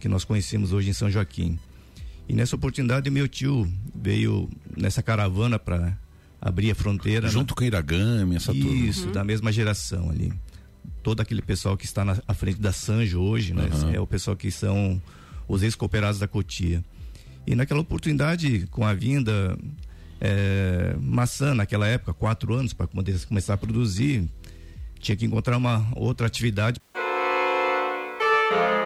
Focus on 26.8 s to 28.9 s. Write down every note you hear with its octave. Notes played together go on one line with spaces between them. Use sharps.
A#3 D4 F#4 A4 B4 C5
A4 D5
F2 F3 G#3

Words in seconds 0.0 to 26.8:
que nós conhecemos hoje em São Joaquim. E nessa oportunidade, meu tio veio nessa caravana para abrir a fronteira. Junto né? com Iragami, essa turma. Isso, uhum. da mesma geração ali todo aquele pessoal que está na à frente da Sanjo hoje, né? Uhum. É o pessoal que são os ex-cooperados da Cotia. E naquela oportunidade, com a vinda é, maçã naquela época, quatro anos para começar a produzir, tinha que encontrar uma outra atividade